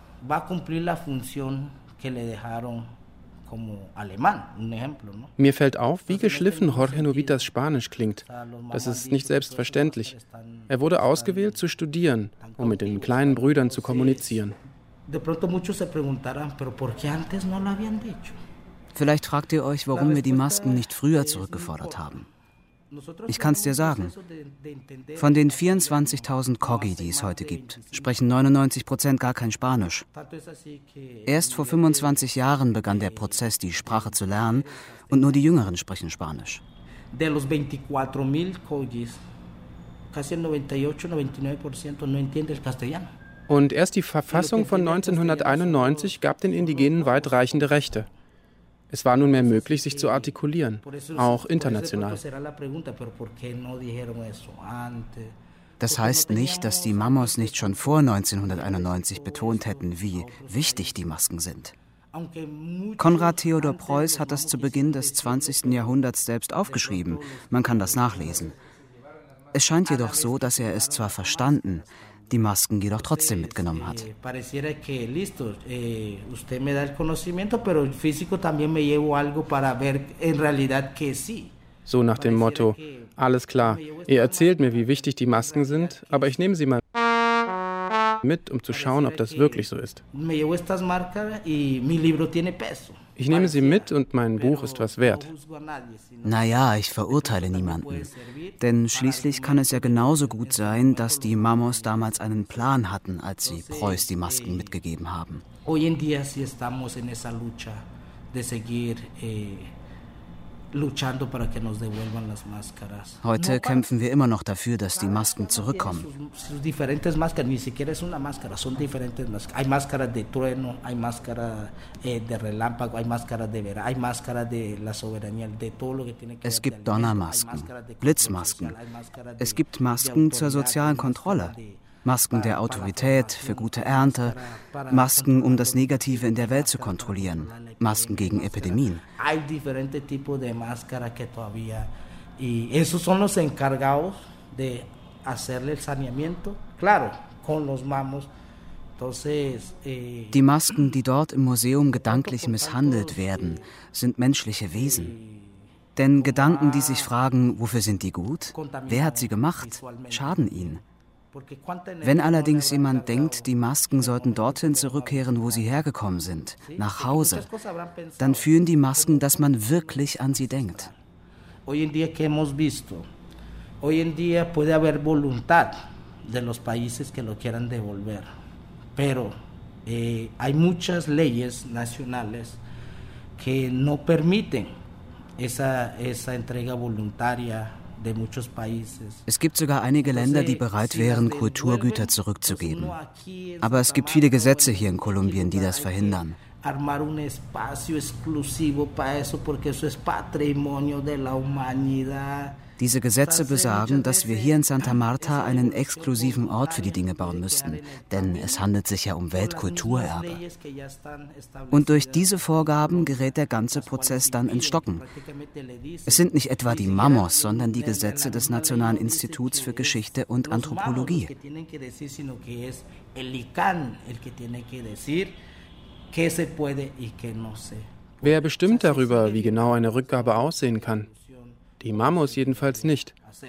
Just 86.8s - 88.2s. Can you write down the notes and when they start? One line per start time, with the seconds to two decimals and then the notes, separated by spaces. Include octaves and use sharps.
86.96 A#3
87.48 F#3
87.90 A3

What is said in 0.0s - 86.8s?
va a cumplir la función que le dejaron como alemán, un ejemplo, ¿no? Mir fällt auf, wie geschliffen Jorge Novitas Spanisch klingt. Das ist nicht selbstverständlich. Er wurde ausgewählt zu studieren, um mit den kleinen Brüdern zu kommunizieren. De pronto muchos se preguntarán, pero ¿por qué antes no lo habían dicho? Vielleicht fragt ihr euch, warum wir die Masken nicht früher zurückgefordert haben. Ich kann es dir sagen. Von den 24.000 Kogi, die es heute gibt, sprechen 99 Prozent gar kein Spanisch. Erst vor 25 Jahren begann der Prozess, die Sprache zu lernen, und nur die Jüngeren sprechen Spanisch. De los 24.000 Kogis, casi el 98, 99% no entiende el castellano. Und erst die Verfassung von 1991 gab den Indigenen weitreichende Rechte. Es war nunmehr möglich, sich zu artikulieren, auch international. Das heißt nicht, dass die Mamos nicht schon vor 1991 betont hätten, wie wichtig die Masken sind. Konrad Theodor Preuß hat das zu Beginn des 20. Jahrhunderts selbst aufgeschrieben. Man kann das nachlesen. Es scheint jedoch so, dass er es zwar verstanden, die Masken jedoch trotzdem mitgenommen hat. So nach dem Motto, alles klar, ihr erzählt mir, wie wichtig die Masken sind, aber ich nehme sie mal